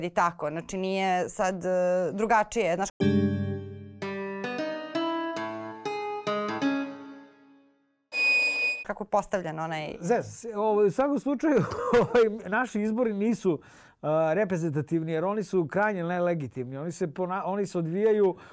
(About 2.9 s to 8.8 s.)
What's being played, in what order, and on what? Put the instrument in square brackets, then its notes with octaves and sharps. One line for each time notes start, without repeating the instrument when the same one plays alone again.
[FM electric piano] G2 C#3 G3 G#3 D4 G4
[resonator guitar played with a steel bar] G3
B3
D#4
E4
A2
G#4
G#3
A2
C#4
[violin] D#7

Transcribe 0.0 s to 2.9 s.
i tako. Znači nije sad e, drugačije. Znaš